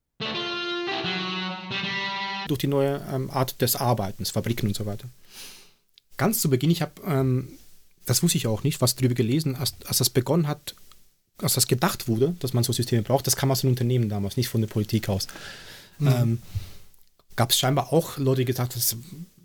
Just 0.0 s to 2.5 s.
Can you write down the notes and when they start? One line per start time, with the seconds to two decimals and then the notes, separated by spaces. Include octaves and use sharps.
0.21 A3 D4
0.34 F4
0.87 E4 G4
1.04 F#3
1.72 G3
1.84 G3